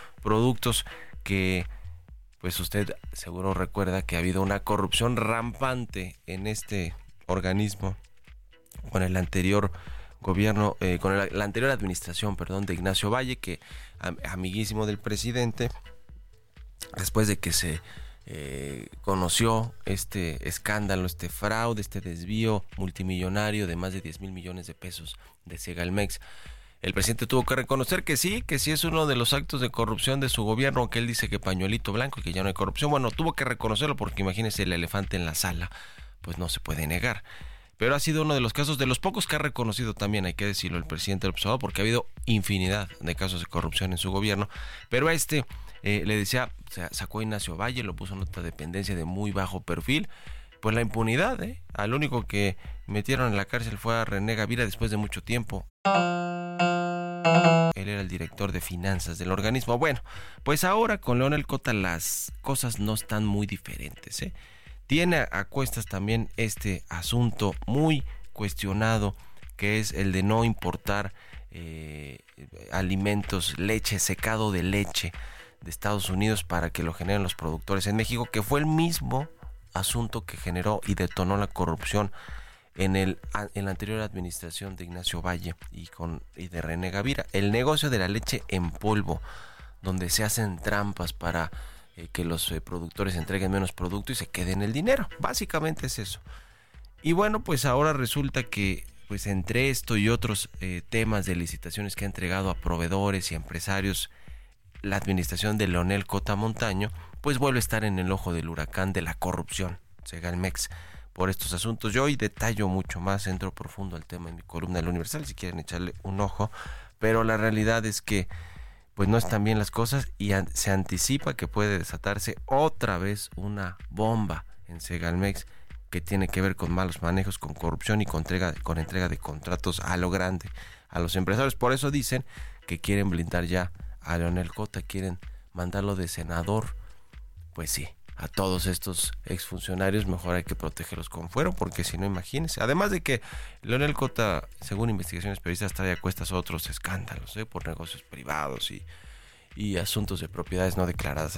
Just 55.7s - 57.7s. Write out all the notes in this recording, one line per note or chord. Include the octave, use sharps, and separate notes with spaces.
G3
F3
F3
E3
F3
E3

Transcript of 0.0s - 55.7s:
productos que pues usted seguro recuerda que ha habido una corrupción rampante en este organismo con el anterior gobierno, eh, con la anterior administración, perdón, de Ignacio Valle, que amiguísimo del presidente, después de que se eh, conoció este escándalo, este fraude, este desvío multimillonario de más de 10 mil millones de pesos de Segalmex. El presidente tuvo que reconocer que sí, que sí es uno de los actos de corrupción de su gobierno, aunque él dice que pañuelito blanco y que ya no hay corrupción. Bueno, tuvo que reconocerlo porque imagínese el elefante en la sala, pues no se puede negar. Pero ha sido uno de los casos, de los pocos que ha reconocido también, hay que decirlo, el presidente del Observador, porque ha habido infinidad de casos de corrupción en su gobierno. Pero este eh, le decía, sacó a Ignacio Valle, lo puso en otra dependencia de muy bajo perfil. Pues la impunidad, ¿eh? Al único que metieron en la cárcel fue a René Gavira después de mucho tiempo.